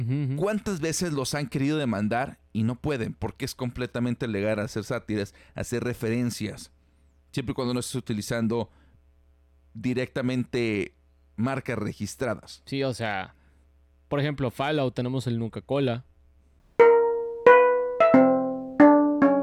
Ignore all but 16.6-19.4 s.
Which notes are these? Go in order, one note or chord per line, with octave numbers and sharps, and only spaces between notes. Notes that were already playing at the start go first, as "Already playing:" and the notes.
A#4
B4
E5
C4
D4
C#4